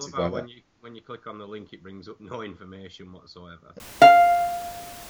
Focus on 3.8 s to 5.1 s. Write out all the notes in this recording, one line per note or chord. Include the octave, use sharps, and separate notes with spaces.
F5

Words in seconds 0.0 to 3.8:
love how by that. when you when you click on the link, it brings up no information whatsoever.